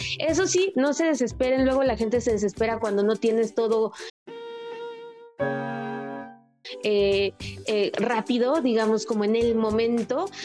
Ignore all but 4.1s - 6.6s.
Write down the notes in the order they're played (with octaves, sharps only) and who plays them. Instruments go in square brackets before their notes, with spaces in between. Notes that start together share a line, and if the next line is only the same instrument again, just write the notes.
[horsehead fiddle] A#4
[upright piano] C#3 C#5 [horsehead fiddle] A#3 G5